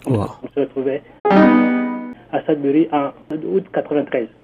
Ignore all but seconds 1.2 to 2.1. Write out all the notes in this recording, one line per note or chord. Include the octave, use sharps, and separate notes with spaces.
G#4
G3
D#4
B3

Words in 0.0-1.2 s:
Me suis retrouvé